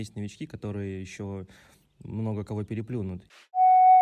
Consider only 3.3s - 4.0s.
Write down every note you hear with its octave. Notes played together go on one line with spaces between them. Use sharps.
F#5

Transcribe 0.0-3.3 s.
Есть новички, которые еще много кого переплюнут.